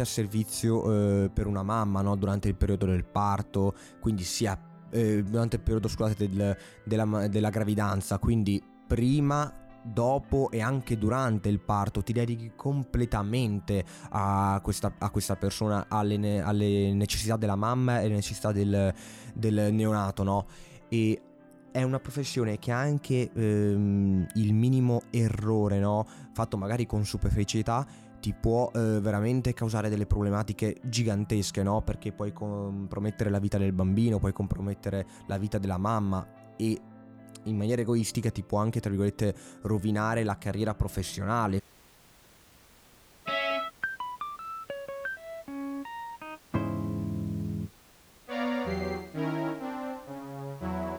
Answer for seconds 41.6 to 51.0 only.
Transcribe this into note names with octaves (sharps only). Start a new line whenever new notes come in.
C#4 E5
G6
B5
D6
E6
C#5
C#5
G6
E5
C#4
A#5
D#4
E2 G#2 C#3 E4 C5
B3 C#5 D5 F5 A#5
E2 F#3 G4 C7
D#3 C#4 E4 A#4
C4 D4
C#3
E2 F#3 E4